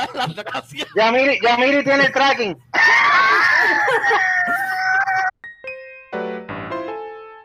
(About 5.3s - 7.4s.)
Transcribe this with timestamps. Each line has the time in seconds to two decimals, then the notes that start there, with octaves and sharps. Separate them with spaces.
5.44 A#6
5.64 C5 D#7
6.13 F#3 A3 G4 B4 D5 F#5
6.48 A1 G2
6.70 E4 F4 C5 C6
6.88 A4 G#5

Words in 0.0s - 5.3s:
a dar las gracias. ya Miri, ya Miri tiene el tracking.